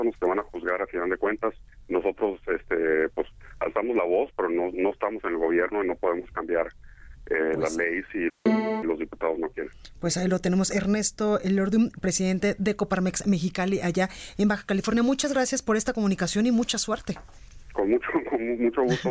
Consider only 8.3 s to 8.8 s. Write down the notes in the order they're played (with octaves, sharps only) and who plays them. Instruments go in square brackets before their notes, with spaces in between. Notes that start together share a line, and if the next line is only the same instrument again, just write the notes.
[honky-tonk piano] A3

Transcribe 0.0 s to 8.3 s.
son los que van a juzgar a final de cuentas. Nosotros, este, pues, alzamos la voz, pero no, no estamos en el gobierno y no podemos cambiar eh, las leyes y